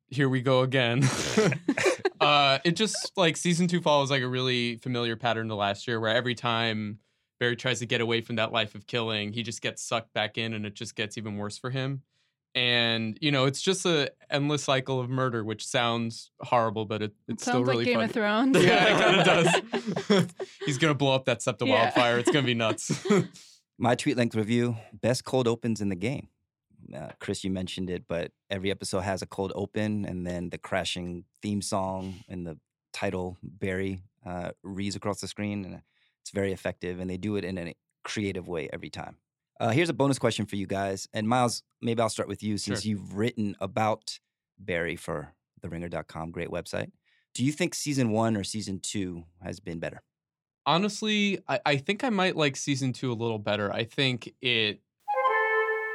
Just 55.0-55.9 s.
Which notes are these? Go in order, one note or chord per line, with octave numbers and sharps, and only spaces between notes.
G#5
C5
C6
A4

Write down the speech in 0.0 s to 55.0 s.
Here we go again. uh, it just like season two follows like a really familiar pattern to last year, where every time Barry tries to get away from that life of killing, he just gets sucked back in, and it just gets even worse for him. And you know, it's just a endless cycle of murder, which sounds horrible, but it, it's still Sounds like really Game funny. of Thrones. yeah, it kind of does. He's gonna blow up that SEPTA Yeah. wildfire. It's gonna be nuts. My tweet length review best cold opens in the game. Uh, Chris, you mentioned it, but every episode has a cold open and then the crashing theme song and the title Barry uh, reads across the screen. And it's very effective. And they do it in a creative way every time. Uh, here's a bonus question for you guys. And Miles, maybe I'll start with you since Sure. you've written about Barry for theringer.com, great website. Do you think season one or season two has been better? Honestly, I, I think I might like season two a little better. I think it